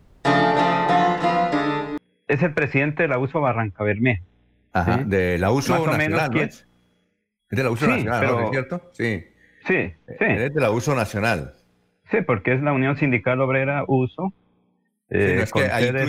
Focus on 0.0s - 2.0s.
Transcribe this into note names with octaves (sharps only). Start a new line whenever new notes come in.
C#3 F3 A3 D4
C#3 F3 A3 D4
F#2 F3 B3 F4
F#2 F3 B3 F4
D3 G#3 D4